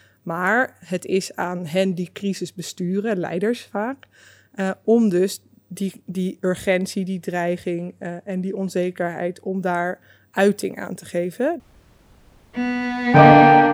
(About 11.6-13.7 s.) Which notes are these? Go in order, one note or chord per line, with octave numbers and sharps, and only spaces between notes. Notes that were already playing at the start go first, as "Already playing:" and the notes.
B3
D3 A#3 D4 D#5 G5 D6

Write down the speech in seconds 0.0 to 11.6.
Maar het is aan hen die crisis besturen, leiders vaak, eh, om dus die, die urgentie, die dreiging eh, en die onzekerheid, om daar uiting aan te geven.